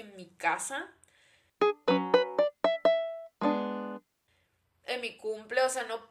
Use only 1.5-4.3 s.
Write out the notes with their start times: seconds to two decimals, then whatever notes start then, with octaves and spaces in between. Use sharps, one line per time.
1.61 G#4
1.88 F#3 C#4 B4
2.14 B4
2.39 D5
2.64 E5
2.85 E5
3.41 G#3 B3 D4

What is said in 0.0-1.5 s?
en mi casa,